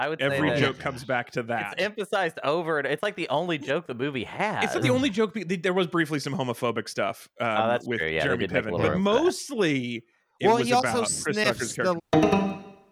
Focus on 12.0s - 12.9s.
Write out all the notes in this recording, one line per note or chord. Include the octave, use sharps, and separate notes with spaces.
D#3
G#3
G3